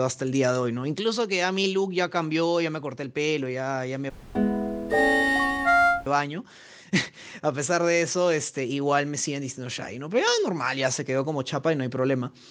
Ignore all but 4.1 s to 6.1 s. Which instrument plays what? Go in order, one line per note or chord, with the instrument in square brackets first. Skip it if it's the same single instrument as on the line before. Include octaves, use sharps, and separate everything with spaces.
[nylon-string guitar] G#3 B3 E4
[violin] C#4 A#6 [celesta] A4 D5 G5
[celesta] F#5 C#6
[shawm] F5